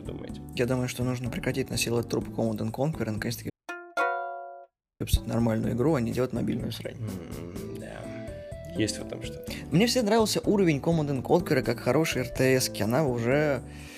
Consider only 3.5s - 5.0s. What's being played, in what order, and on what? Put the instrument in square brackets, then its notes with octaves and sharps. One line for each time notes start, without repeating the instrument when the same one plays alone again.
[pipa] F4
F#4 B4 C#5 F5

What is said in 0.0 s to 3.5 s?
думаете? Я думаю, что нужно прекратить насиловать труп Command Conquer и наконец-таки